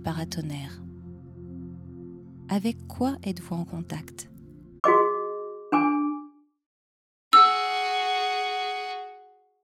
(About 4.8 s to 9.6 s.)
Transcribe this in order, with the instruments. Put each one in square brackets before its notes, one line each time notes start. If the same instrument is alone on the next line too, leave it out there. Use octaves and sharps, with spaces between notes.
[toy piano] F#4 G#4 D#5 D6
D4 G#5 D6
[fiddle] F#4 G#4 [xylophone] E6